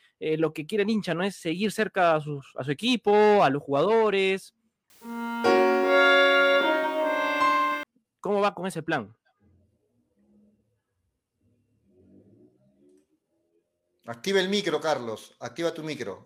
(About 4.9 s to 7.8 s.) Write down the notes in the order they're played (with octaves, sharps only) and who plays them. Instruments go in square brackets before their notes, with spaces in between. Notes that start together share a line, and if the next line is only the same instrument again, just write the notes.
[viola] A#3
[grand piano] C#4 F#4 A#4
[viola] C#5 F5
D#4
D4 C5
[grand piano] C6